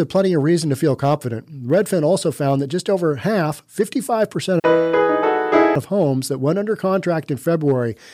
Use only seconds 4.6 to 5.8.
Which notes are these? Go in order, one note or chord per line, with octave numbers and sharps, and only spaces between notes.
E3 B4 D#5
G#4 B4
D#4
F#4 A4
D#4 E4 G#4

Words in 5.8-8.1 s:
of homes that went under contract in February,